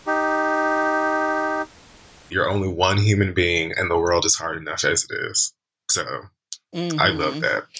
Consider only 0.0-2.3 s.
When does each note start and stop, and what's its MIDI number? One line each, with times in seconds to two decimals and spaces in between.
0.07 1.62 63
0.07 1.62 67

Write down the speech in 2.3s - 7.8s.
You're only one human being and the world is hard enough as it is. So Mm-hmm. I love that.